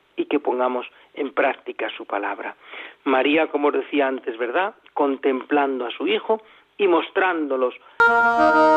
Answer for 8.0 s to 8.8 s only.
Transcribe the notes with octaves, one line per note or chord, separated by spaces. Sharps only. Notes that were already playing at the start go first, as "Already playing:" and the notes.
Already playing: A#4
A#3
A#3
D#4
D#4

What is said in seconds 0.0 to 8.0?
y que pongamos en práctica su palabra. María, como decía antes, ¿verdad? Contemplando a su Hijo y mostrándolos,